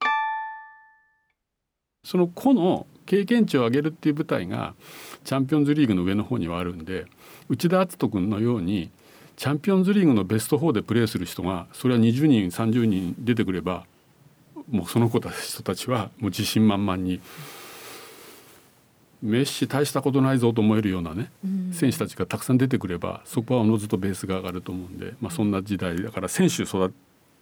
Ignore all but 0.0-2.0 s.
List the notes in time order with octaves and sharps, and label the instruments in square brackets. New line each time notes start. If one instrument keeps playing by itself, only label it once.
[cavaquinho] A5 D6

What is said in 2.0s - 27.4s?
その個の経験値を上げるっていう舞台がチャンピオンズリーグの上の方にはあるんで内田篤人君のように チャンピオンズリーグのベスト4でプレーする人がそれは20人30人出てくれば もうその子た人たちはもう自信満々に。メッシ大したことないぞと思えるようなね、選手たちがたくさん出てくればそこはおのずとベースが上がると思うんで、まあ、そんな時代だから選手育